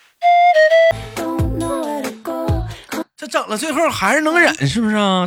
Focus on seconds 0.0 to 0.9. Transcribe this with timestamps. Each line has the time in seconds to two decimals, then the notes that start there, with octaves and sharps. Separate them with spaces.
0.22 F5
0.54 D#5
0.69 E5